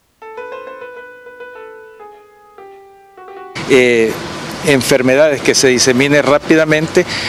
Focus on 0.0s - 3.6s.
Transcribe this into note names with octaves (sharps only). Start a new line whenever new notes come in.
A4
B4
C5
C5
B4
B4
B4
B4
A4
G#4
G4
F#4
G4
F#4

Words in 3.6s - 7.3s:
eh, enfermedades que se disemine rápidamente